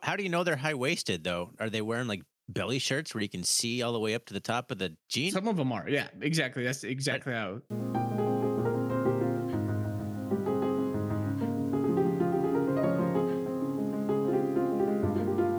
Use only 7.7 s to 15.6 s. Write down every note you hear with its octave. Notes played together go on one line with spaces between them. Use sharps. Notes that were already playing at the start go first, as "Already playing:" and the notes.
Already playing: A#2 G#3 G#4
C4
A#2 G5
G#3
G#4
C4
C4 G#4
A#2
A#4
C4
C4 C5
A#2 G4
C4 F4
C4
G#2
G#2
G#2
G#2
C4
G3 G4
C4 G#4
C4 G#4
C4
G#2
G#2
C#3
A#3
C#3
C#3 G#4
G#4
F3
G4
F3
F3 F4
G4
C#3
G#4
C#3 A#4
C#3 C5
D#5
F3 C#5
F3 C5
C4 G#4
C4
C4
C#3
G#3
G#3
C#3 G#4
C4 F4
G4
C#3
C4 F4
G#3
G4
G#3
G2 F4
F4
A#3
G4
F4